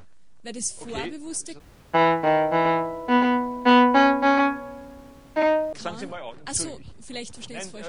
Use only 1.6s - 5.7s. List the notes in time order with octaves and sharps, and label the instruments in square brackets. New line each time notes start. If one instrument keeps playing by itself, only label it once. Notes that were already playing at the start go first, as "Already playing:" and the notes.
[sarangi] E3
D#3
E3
B3
B3
C#4
C#4
D#4